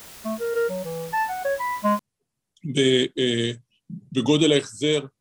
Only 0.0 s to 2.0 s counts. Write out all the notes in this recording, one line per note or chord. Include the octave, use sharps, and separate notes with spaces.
A3
A#4
A#4
F#3
E3
A5
F#5
C#5
B5
G#3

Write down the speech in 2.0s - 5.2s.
אה, בגודל ההחזר